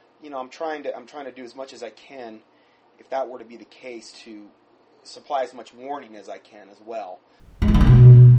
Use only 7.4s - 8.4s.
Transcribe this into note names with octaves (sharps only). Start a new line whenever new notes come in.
G#3
E3
D3
A#3
B2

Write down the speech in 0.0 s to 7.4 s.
you know, I'm trying to I'm trying to do as much as I can, if that were to be the case, to supply as much warning as I can as well,